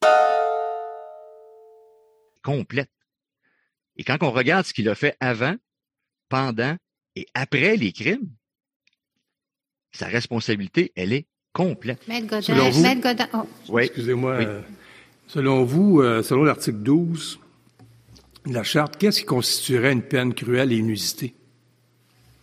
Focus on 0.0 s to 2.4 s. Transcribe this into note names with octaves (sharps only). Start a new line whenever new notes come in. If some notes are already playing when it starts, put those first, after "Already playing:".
A4 D#5 F5 F#5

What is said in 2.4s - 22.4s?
complète. Et quand on regarde ce qu'il a fait avant, pendant et après les crimes, sa responsabilité, elle est complète. selon vous, oh. Excusez-moi. Euh, selon vous, euh, selon l'article 12 de la Charte, qu'est-ce qui constituerait une peine cruelle et inusitée?